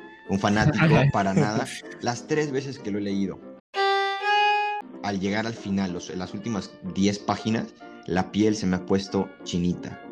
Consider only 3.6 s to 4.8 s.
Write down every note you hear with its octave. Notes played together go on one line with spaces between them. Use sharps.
G4
G#4